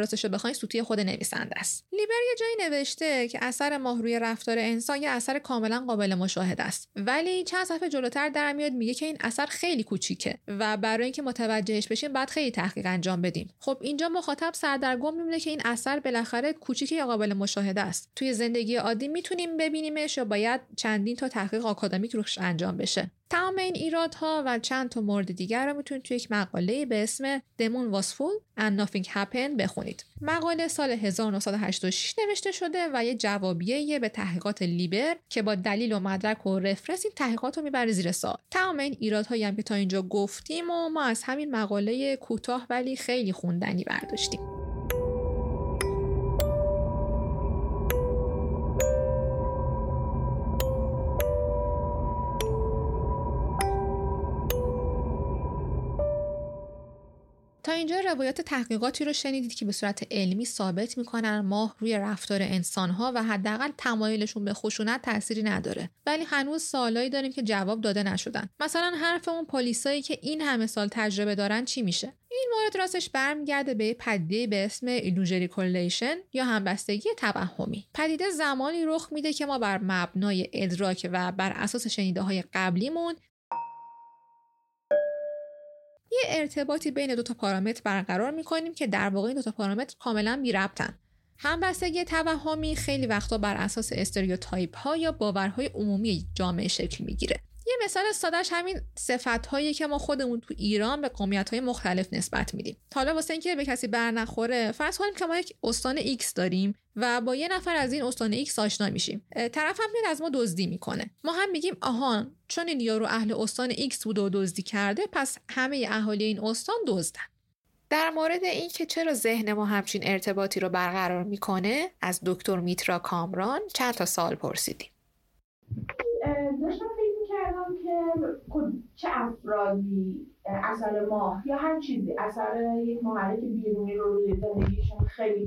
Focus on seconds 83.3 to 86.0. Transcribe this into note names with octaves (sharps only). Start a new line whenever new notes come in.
A#5
D5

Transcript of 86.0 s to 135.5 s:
یه ارتباطی بین دو تا پارامتر برقرار می‌کنیم که در واقع این دو تا پارامتر کاملا بی ربطن همبستگی توهمی خیلی وقتا بر اساس stereotype ها یا باورهای عمومی جامعه شکل می‌گیره. یه مثال سادهش همین صفت که ما خودمون تو ایران به قومیت های مختلف نسبت میدیم. حالا واسه اینکه به کسی بر نخوره فرض کنیم که ما یک استان X داریم و با یه نفر از این استان X آشنا میشیم. طرف هم میاد از ما دزدی می‌کنه. ما هم میگیم آهان چون این یارو اهل استان X بوده و دزدی کرده پس همه اهالی این استان دزدن. در مورد اینکه چرا ذهن ما همچین ارتباطی رو برقرار می‌کنه از دکتر میترا کامران چند تا سال پرسیدیم. داشتم کردم که چه افرادی اثر ماه یا هر چیزی اثر یک محرک بیرونی رو روی زندگیشون خیلی